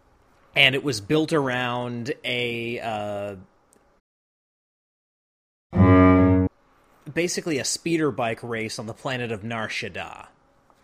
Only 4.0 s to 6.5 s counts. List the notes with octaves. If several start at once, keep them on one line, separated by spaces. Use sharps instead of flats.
F#2